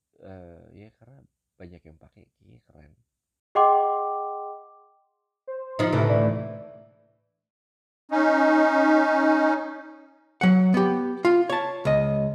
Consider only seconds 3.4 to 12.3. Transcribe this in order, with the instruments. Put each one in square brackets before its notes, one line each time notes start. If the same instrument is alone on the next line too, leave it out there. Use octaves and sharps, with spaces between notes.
[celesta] G#4 D#5 F#5 G5 C6 D6
[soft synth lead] C5
[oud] F3 D#4
[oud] D2 A2 E3 [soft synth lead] C3
[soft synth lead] D5
[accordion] C#4 D#4
[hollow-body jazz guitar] F#3 F#5
B3 G4
F4
C#5 A5
C#2 D#5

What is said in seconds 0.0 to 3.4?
Uh, ya karena banyak yang pakai. Kayak keren